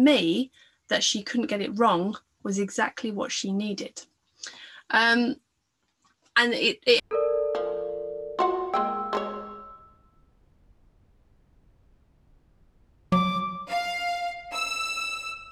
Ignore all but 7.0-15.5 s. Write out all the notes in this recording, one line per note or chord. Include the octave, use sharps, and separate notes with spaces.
A4 A#4 D5
F3
F4 F#4 F#5
G#3 A#3 G5 E6
G#3 A4 C#5
F#3 D6
F5
E6